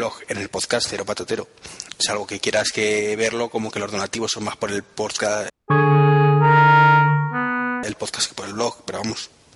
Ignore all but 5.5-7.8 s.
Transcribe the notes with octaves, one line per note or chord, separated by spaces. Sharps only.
D3 G#4 C#6 G#6
A#4
B3